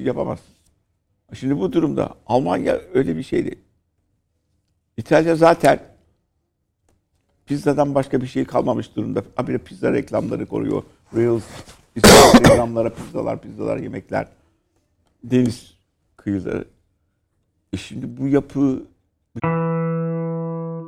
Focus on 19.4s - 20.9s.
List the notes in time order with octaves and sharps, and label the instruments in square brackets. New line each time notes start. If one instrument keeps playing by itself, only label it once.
[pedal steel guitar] E3